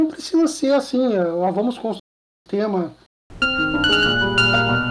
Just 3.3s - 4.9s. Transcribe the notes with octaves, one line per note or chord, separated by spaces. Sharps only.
C4 F6
D#3
G2
F#6
G#3 F6
A#2 F#6
G3
A#2 F6
A#3
B2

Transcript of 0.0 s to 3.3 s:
não precisa ser assim, ó, vamos construir um sistema